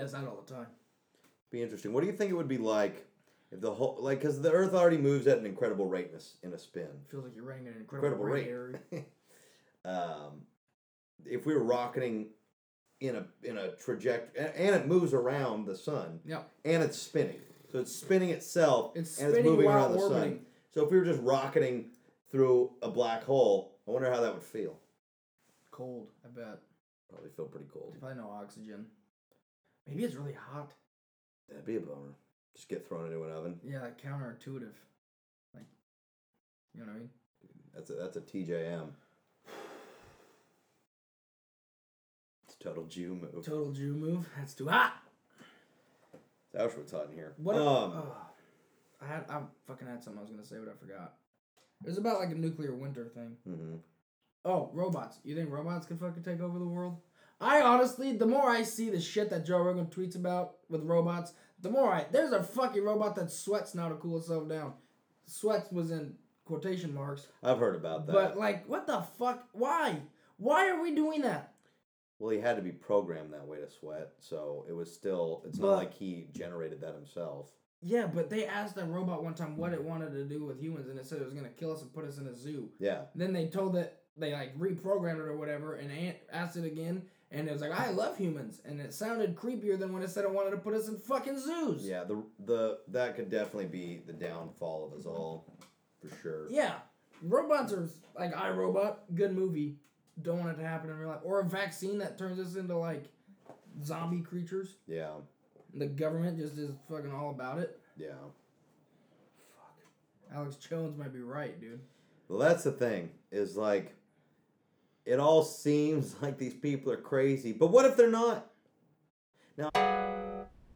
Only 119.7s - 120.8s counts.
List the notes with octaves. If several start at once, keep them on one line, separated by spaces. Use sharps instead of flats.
F#3 G3 G#4 B4 F5 F#5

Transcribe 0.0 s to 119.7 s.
does that all the time. Be interesting. What do you think it would be like if the whole like because the Earth already moves at an incredible rate in a, in a spin. feels like you're running at an incredible, Incredible rate. rate. Um, if we were rocketing in a in a trajectory, and it moves around the sun, Yep. and it's spinning, so it's spinning itself, It's and it's moving around the sun. So if we were just rocketing through a black hole, I wonder how that would feel. Cold, I bet. Probably feel pretty cold. Probably no oxygen. Maybe it's really hot. That'd be a bummer. Just get thrown into an oven. Yeah, like counterintuitive. Like, you know what I mean? That's a that's a TJM. It's a total Jew move. Total Jew move. That's too hot. It's Auschwitz hot in here. What? Um, oh, I had I fucking had something I was gonna say, but I forgot. It was about like a nuclear winter thing. mhm. Oh, robots. You think robots can fucking take over the world? I honestly, the more I see the shit that Joe Rogan tweets about with robots, the more I there's a fucking robot that sweats now to cool itself down. Sweats was in quotation marks, I've heard about that. but like, what the fuck? Why? Why are we doing that? well, he had to be programmed that way to sweat, so it was still. It's But- not like he generated that himself. Yeah, but they asked that robot one time what it wanted to do with humans, and it said it was gonna kill us and put us in a zoo. Yeah. Then they told it they like reprogrammed it or whatever, and asked it again, and it was like, "I love humans," and it sounded creepier than when it said it wanted to put us in fucking zoos. Yeah. The the that could definitely be the downfall of us all, for sure. Yeah, robots are like iRobot, good movie. Don't want it to happen in real life, or a vaccine that turns us into like zombie creatures. Yeah. The government just is fucking all about it. Yeah. Fuck, Alex Jones might be right, dude. Well, that's the thing. Is like, it all seems like these people are crazy, but what if they're not? Now